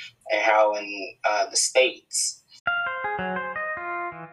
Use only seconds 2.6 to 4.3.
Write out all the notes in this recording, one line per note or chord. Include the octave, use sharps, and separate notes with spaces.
F5
C5
G#4
F#3
C5
D#5
F4
E3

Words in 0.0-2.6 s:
and how in uh, the states